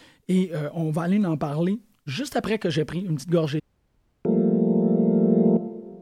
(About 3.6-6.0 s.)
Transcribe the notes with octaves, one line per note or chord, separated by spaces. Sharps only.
F3 G3 A3 A#3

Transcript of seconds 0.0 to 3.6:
Et euh, on va aller en parler juste après que j'ai pris une petite gorgée